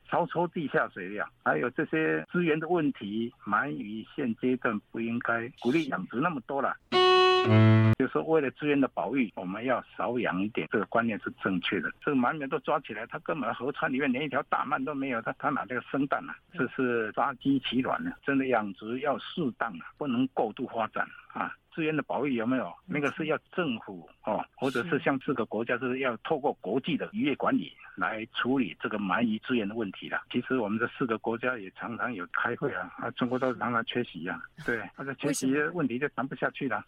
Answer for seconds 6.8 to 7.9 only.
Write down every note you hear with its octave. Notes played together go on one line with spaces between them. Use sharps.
F#4
A2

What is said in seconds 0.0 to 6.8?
超抽地下水量，还有这些资源的问题，鳗鱼现阶段不应该鼓励养殖那么多了。